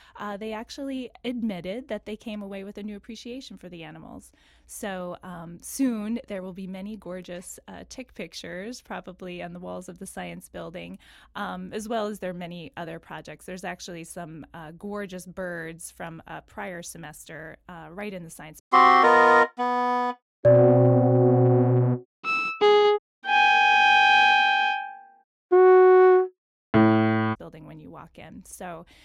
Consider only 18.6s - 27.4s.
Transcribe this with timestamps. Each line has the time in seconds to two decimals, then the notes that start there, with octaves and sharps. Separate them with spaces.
18.73 C4 F#4 G4 C6
19.03 B3 F4 A#4 D#5
19.58 B3
20.45 B2 C4 F#4 D5
22.25 E6
22.61 G#4
23.27 G5 G#5
25.52 F#4
26.74 A2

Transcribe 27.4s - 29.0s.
building when you walk in. So